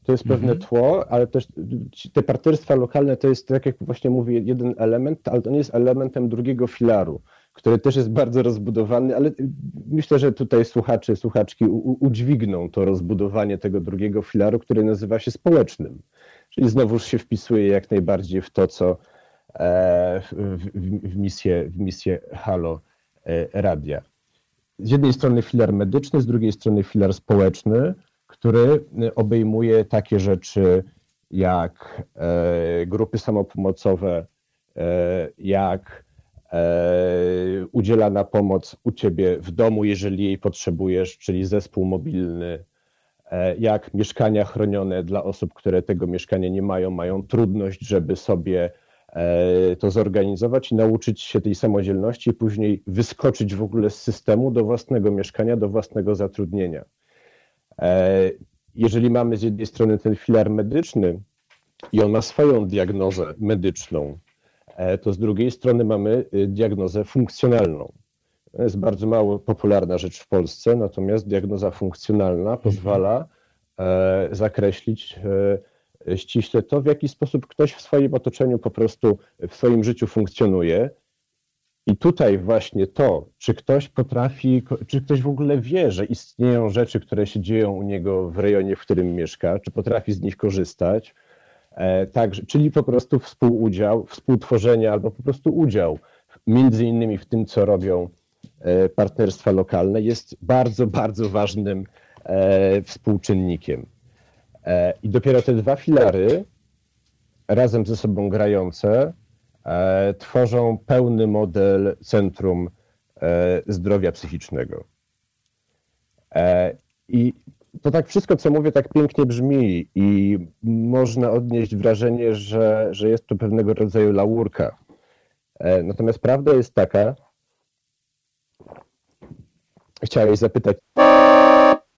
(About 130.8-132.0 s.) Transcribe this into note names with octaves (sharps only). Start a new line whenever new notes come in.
C4 D#4 C#5 D5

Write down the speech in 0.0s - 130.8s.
To jest pewne mhm. tło, ale też te partnerstwa lokalne to jest, tak jak właśnie mówię, jeden element, ale to nie jest elementem drugiego filaru który też jest bardzo rozbudowany, ale myślę, że tutaj słuchacze, słuchaczki udźwigną to rozbudowanie tego drugiego filaru, który nazywa się społecznym. Czyli znowuż się wpisuje jak najbardziej w to, co e, w, w, misję, w misję Halo e, Radia. Z jednej strony filar medyczny, z drugiej strony filar społeczny, który obejmuje takie rzeczy jak e, grupy samopomocowe, jak E, udzielana pomoc u ciebie w domu, jeżeli jej potrzebujesz, czyli zespół mobilny, e, jak mieszkania chronione dla osób, które tego mieszkania nie mają, mają trudność, żeby sobie e, to zorganizować i nauczyć się tej samodzielności i później wyskoczyć w ogóle z systemu do własnego mieszkania, do własnego zatrudnienia. Jeżeli mamy z jednej strony ten filar medyczny i on ma swoją diagnozę medyczną, E, to z drugiej strony mamy y, diagnozę funkcjonalną. To jest bardzo mało popularna rzecz w Polsce, natomiast diagnoza funkcjonalna pozwala e, zakreślić e, ściśle to, w jaki sposób ktoś w swoim otoczeniu po prostu w swoim życiu funkcjonuje. I tutaj właśnie to, czy ktoś potrafi, czy ktoś w ogóle wie, że istnieją rzeczy, które się dzieją u niego w rejonie, w którym mieszka, czy potrafi z nich korzystać, e, także, czyli po prostu współudział, współtworzenie albo po prostu udział między innymi w tym, co robią e, partnerstwa lokalne, jest bardzo, bardzo ważnym e, współczynnikiem. E, I dopiero te dwa filary, razem ze sobą grające, tworzą pełny model centrum zdrowia psychicznego. I to tak wszystko, co mówię, tak pięknie brzmi i można odnieść wrażenie, że, że jest to pewnego rodzaju laurka E, natomiast prawda jest taka, chciałeś zapytać